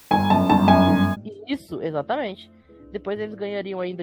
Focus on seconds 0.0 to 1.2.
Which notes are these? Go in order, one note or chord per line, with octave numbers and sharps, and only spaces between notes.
G1 G#5
F#2 A5
G1 A5
F#2 G#5
G1